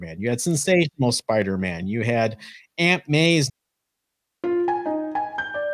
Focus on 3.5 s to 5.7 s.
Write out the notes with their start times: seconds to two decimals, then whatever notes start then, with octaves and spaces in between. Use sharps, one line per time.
4.44 F4
4.68 G#5
4.86 D#4
5.15 G#5
5.38 G6
5.54 D5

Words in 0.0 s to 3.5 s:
Man, you had Sensational Spider Man, you had Aunt May's